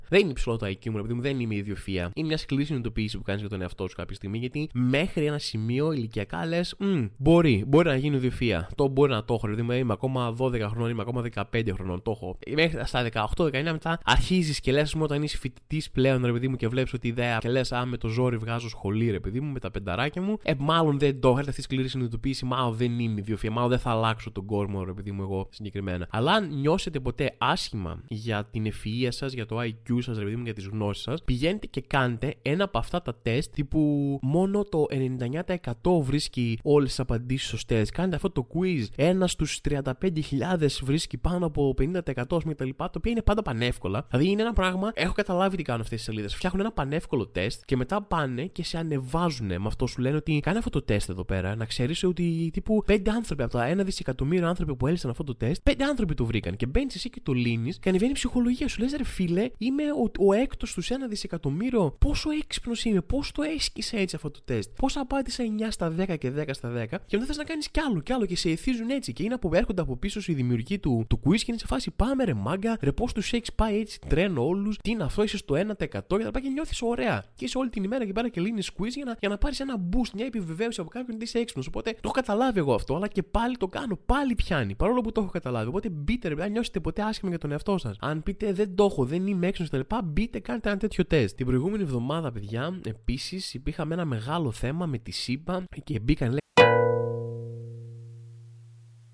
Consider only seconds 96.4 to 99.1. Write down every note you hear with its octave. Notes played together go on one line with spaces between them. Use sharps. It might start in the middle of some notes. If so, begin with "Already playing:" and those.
A#2 B4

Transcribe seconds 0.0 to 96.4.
Δεν είναι υψηλό το IQ μου, επειδή μου δεν είμαι ιδιοφία. Είναι μια σκληρή συνειδητοποίηση που κάνεις για τον εαυτό σου κάποια στιγμή, γιατί μέχρι ένα σημείο ηλικιακά λες, μπορεί, μπορεί να γίνει ιδιοφία. Το μπορεί να το έχω, δηλαδή είμαι ακόμα 12 χρονών, είμαι ακόμα 15 χρονών, το έχω. Μέχρι στα 18-19 μετά αρχίζεις και λες όταν είσαι φοιτητής πλέον, ρε παιδί μου, και βλέπεις ότι ιδέα και λες, Α, με το ζόρι βγάζω σχολή, ρε παιδί μου, με τα πενταράκια μου. Ε, μάλλον δεν το έχω, αυτή σκληρή συνειδητοποίηση, μάλλον δεν είμαι ιδιοφία, μάλλον δεν θα αλλάξω τον κόσμο, ρε παιδί μου, εγώ συγκεκριμένα. Αλλά αν νιώσετε ποτέ άσχημα για την ευφυα σας, για το IQ σας, ρε παιδί μου, για τις γνώσεις σας, πηγαίνετε και κάντε ένα από αυτά τα τεστ τύπου μόνο το 99% βρίσκει όλες τις απαντήσεις σωστέ. Κάντε αυτό το quiz. Ένας στους 35.000 βρίσκει πάνω από 50% κτλ. Το οποίο είναι πάντα πανεύκολα. Δηλαδή είναι ένα πράγμα, έχω καταλάβει τι κάνουν αυτές τις σελίδες. Φτιάχνουν ένα πανεύκολο τεστ και μετά πάνε και σε ανεβάζουν με αυτό σου λένε ότι κάνει αυτό το τεστ εδώ πέρα. Να ξέρεις ότι τύπου 5 άνθρωποι από τα 1 δισεκατομμύριο άνθρωποι που έλυσαν αυτό το τεστ, 5 άνθρωποι το βρήκαν. Και μπαίνεις εσύ και το λύνεις και ανεβαίνει η ψυχολογία σου. Λες ρε φίλε, είμαι ο, ο έκτος στου 1 δισεκατομμύριο. Πόσο έξυπνος είμαι, πώς το έσκησε έτσι αυτό το τεστ. Πώς απάντησα 9 στα 10 και 10 στα 10 και μετά θες να κάνεις κι άλλο κι άλλο και σε εθίζουν έτσι. Και είναι που έρχονται από πίσω σου οι δημιουργοί του, του quiz και είναι σε φάση πάμε ρε μάγκα, ρε πώς τους έχεις πάει έτσι τρένο όλους, τι είναι αυτό, είσαι στο 1% και τα πάει και νιώθεις ωραία. Και είσαι όλη την ημέρα και πέρα και λύνεις quiz για να, για να πάρεις ένα boost, μια επιβεβαίωση από κάποιον ότι είσαι έξυπνος. Οπότε το έχω καταλάβει εγώ αυτό, αλλά και πάλι το κάνω, πάλι πιάνει, παρόλο που το έχω καταλάβει. Οπότε μπείτε, ρε, αν νιώσετε ποτέ άσχημα για τον εαυτό σας. Αν πείτε δεν το έχω, δεν είμαι έξυπνος κτλ., μπείτε, κάντε ένα τέτοιο τεστ. Την προηγούμενη εβδομάδα, παιδιά, επίσης υπήρχαμε ένα μεγάλο θέμα με τη ΣΥΠΑ και μπήκαν, λέει